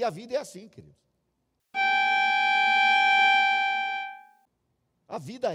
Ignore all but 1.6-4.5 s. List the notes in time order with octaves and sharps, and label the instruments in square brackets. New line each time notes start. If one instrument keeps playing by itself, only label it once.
[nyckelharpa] G5 G#5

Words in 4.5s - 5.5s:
A vida